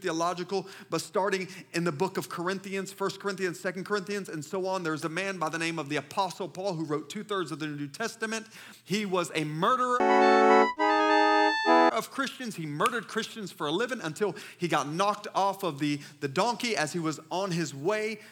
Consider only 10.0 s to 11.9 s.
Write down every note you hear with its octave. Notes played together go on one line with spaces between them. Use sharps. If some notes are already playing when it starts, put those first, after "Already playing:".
Already playing: A3 C#4 F#4 A4
B5
A5
B5
D#4 G#4 B5
A5
G#5
A5
B3 E4 G#4